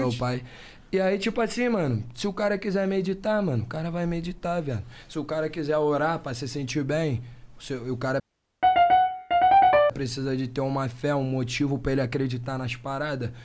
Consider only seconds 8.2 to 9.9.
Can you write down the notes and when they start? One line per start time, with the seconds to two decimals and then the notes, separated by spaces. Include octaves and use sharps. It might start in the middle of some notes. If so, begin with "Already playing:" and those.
8.63 F#5
8.76 F5
8.90 F#5
9.31 F5
9.42 F#5
9.51 G5
9.62 F#5
9.73 D5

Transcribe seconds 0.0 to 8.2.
meu pai. E aí, tipo assim, mano, se o cara quiser meditar, mano, o cara vai meditar, velho. Se o cara quiser orar pra se sentir bem, o cara